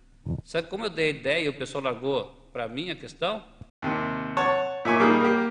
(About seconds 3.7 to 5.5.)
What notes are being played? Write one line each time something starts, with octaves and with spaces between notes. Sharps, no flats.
D#2 C3
C#5 F#5 A5 C#6
A#2 E5 G#5 C#6
G3 A#3 D#4 G#4
A#3 G4